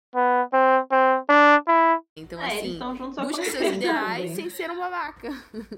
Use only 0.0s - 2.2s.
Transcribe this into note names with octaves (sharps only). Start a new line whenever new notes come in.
B3
C4
C4
D4
E4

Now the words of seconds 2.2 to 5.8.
Então, É, assim, quanto seus ideais também? sem ser um babaca.